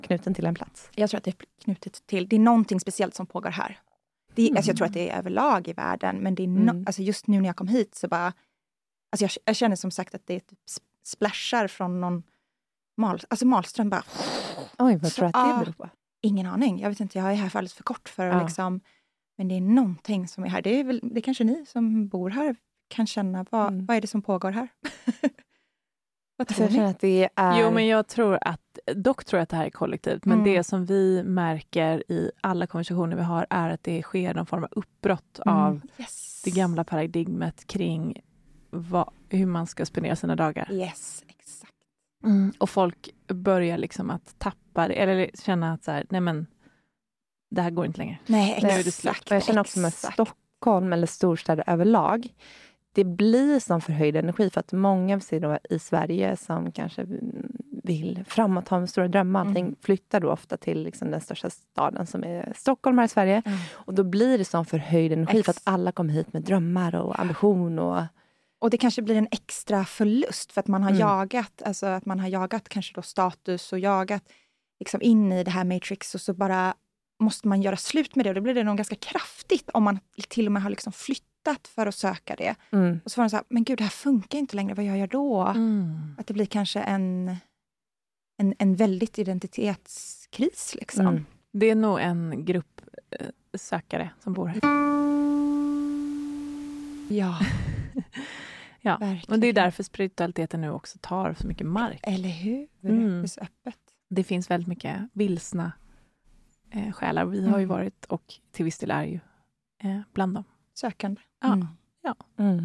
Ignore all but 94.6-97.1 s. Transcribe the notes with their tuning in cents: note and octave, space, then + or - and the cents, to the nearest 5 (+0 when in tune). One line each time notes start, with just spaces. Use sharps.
D4 -20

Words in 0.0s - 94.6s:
knuten till en plats? Jag tror att det är knutet till, det är någonting speciellt som pågår här. Det, mm. alltså jag tror att det är överlag i världen, men det är no, mm. alltså just nu när jag kom hit så bara... Alltså jag, jag känner som sagt att det typ splashar från någon mal, alltså Malström bara... Oj, vad tror du att det beror på? Ingen aning. Jag vet inte, jag är här för alldeles för kort för att ja. liksom... Men det är någonting som är här. Det är väl, det är kanske ni som bor här kan känna. Vad, mm. vad är det som pågår här? Vad tror ni? Att det är... Jo, men jag tror att, dock tror jag att det här är kollektivt, men mm. det som vi märker i alla konversationer vi har är att det sker någon form av uppbrott mm. av yes. det gamla paradigmet kring vad, hur man ska spendera sina dagar. Yes, exakt. Mm. Och folk börjar liksom att tappa det, eller känna att så här, nej men, det här går inte längre. Nej, exakt. Jag känner också med Stockholm eller storstäder överlag, det blir som förhöjd energi för att många i Sverige som kanske vill framåt, ha stora drömmar, allting, mm. flyttar då ofta till liksom den största staden som är Stockholm här i Sverige. Mm. Och då blir det som förhöjd energi Ex för att alla kommer hit med drömmar och ambition. Och, och det kanske blir en extra förlust för att man har mm. jagat, alltså att man har jagat kanske då status och jagat liksom in i det här matrix och så bara måste man göra slut med det och då blir det nog ganska kraftigt om man till och med har liksom flyttat hittat för att söka det. Mm. Och så var de så här, men gud det här funkar inte längre, vad gör jag då? Mm. Att det blir kanske en, en, en väldigt identitetskris. Liksom. Mm. Det är nog en grupp eh, sökare som bor här.